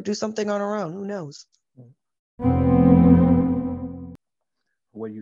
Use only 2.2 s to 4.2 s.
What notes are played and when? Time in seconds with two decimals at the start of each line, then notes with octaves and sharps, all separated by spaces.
2.43 F1 B3 C4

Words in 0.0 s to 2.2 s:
do something on her own. Who knows?